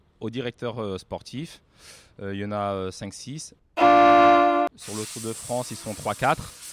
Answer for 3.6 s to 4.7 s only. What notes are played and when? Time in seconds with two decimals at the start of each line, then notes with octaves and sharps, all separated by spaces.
3.78 D4 F4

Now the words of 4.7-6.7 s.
Sur le Tour de France, ils sont 3-4.